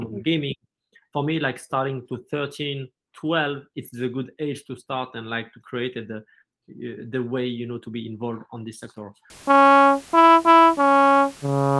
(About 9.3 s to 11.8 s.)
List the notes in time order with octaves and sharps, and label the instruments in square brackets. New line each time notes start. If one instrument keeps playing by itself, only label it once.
[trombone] C#4
E4
E4
C#4
C#3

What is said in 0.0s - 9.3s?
in mm. gaming. For me like starting to 13 12 it's a good age to start and like to create the uh, the way you know to be involved on this sector.